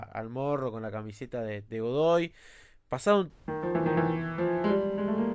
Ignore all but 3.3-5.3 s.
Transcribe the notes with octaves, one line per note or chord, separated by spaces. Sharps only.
D#3
F3
E3
D#3
E3
F3
G#3
G3
G#3
A3
A#3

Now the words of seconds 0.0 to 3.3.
al morro con la camiseta de, Godoy. Pasado un